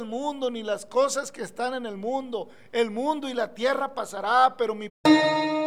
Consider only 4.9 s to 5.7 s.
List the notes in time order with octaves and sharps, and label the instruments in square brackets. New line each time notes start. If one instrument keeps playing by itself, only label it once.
[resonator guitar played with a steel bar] D#4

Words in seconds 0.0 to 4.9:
mundo ni las cosas que están en el mundo. El mundo y la tierra pasará, pero mi